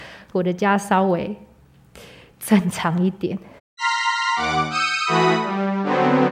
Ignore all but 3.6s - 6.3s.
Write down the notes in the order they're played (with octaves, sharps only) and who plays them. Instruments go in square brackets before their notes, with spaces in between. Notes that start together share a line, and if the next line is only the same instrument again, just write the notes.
[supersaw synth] A#5 C6 F6 B6
D#2 F#5 D6
D#6 E6 G6 C#7 D#7
E3 A3 F#4 B5 D#6
G3
D3 F#3 B3 C4